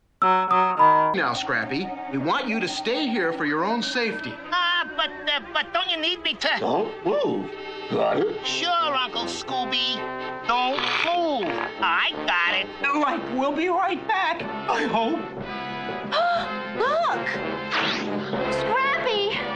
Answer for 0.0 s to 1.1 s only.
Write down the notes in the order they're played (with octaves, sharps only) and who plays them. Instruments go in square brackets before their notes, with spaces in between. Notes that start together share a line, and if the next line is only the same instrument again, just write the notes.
[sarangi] F#3 [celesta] E6
[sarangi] F#3 [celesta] D#6
[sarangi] D#3 [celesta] B5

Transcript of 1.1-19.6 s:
now, Scrappy. We want you to stay here for your own safety. Ah, uh, but uh, but don't you need me to? Don't move. Got it? Sure, Uncle Scooby. Don't move. I got it. Like we'll be right back. I hope. Look! Scrappy!